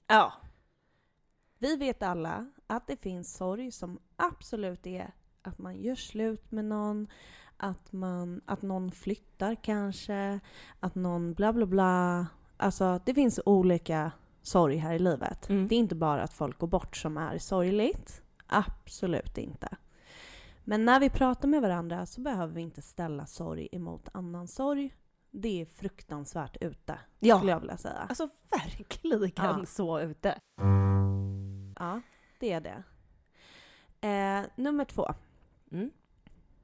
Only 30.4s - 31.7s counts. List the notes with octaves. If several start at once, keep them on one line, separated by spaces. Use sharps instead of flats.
G2